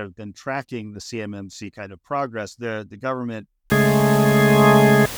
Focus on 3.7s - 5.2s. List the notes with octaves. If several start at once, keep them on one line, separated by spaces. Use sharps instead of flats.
C#3 G#3 A3 G#4